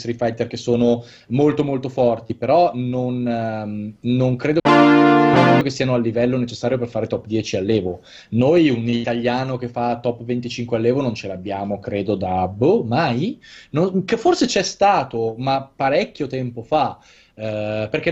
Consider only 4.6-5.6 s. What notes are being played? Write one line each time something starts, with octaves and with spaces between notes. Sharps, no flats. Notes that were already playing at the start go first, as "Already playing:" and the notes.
D3 A#3 D4 F4
C3 F3 A#3 D4 F4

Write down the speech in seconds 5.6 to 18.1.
che siano al livello necessario per fare top 10 all'Evo. Noi un italiano che fa top 25 all'Evo non ce l'abbiamo, credo, da boh, mai? Non, che forse c'è stato, ma parecchio tempo fa. Uh, perché